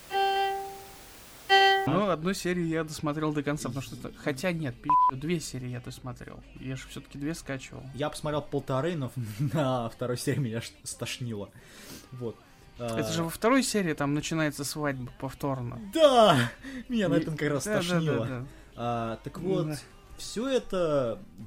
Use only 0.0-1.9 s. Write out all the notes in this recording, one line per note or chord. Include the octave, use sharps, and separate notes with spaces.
G4
G4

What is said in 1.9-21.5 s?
Но одну серию я досмотрел до конца, потому что это... Хотя нет, пи***, две серии я досмотрел. Я же все-таки две скачивал. Я посмотрел полторы, но на второй серии меня стошнило. Вот. А, Это же во второй серии там начинается свадьба повторно. Да! Меня на этом как раз Да, да, да. А, так вот, все это,